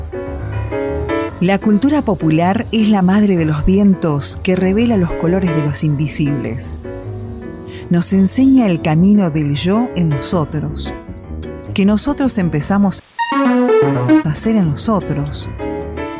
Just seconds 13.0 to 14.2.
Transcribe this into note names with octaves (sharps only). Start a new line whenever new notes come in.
A#5
C#4
B3
A4
C#3
B2
D#4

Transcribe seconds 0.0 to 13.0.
La cultura popular es la madre de los vientos que revela los colores de los invisibles. Nos enseña el camino del yo en nosotros, que nosotros empezamos